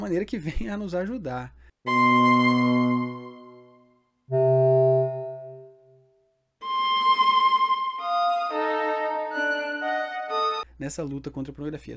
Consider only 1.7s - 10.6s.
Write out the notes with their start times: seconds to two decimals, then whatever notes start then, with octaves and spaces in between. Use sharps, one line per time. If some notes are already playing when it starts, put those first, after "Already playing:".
1.87 B2 C6
4.31 C3
6.67 C6
8.01 F5 D#6
8.52 D#4 A4
9.33 D4 F#6
9.80 D#5 F#5
10.29 A4 D#6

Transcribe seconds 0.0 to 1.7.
maneira que venha a nos ajudar